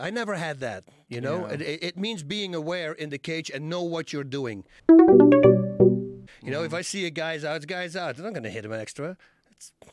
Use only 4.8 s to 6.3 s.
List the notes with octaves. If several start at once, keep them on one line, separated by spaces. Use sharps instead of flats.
E4
F#4
B2 G3 G4
D4
C#5
B2 G3 D5
B2 G3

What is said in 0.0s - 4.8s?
I never had that. You know, Yeah. it, it, means being aware in the cage and know what you're doing.